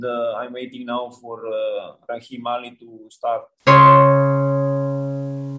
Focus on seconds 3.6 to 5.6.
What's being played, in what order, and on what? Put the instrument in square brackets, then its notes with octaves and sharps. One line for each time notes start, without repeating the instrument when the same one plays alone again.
[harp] C#3 C#5 C6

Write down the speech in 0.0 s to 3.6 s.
uh, I'm waiting now for uh, Rahim Ali to start